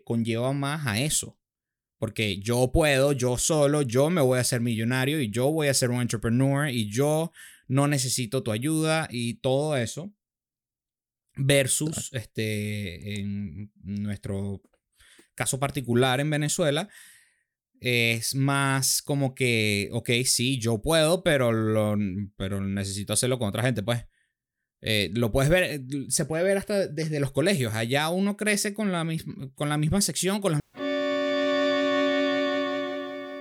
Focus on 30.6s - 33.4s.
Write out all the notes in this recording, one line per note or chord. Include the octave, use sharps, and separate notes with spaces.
C#4 F#4 D5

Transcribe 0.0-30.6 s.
conlleva más a eso. Porque yo puedo, yo solo, yo me voy a hacer millonario y yo voy a ser un entrepreneur y yo no necesito tu ayuda y todo eso. Versus, este, en nuestro caso particular en Venezuela, es más como que, ok, sí, yo puedo, pero, lo, pero necesito hacerlo con otra gente, pues. Eh, lo puedes ver, se puede ver hasta desde los colegios. Allá uno crece con la, misma, con la misma sección, con las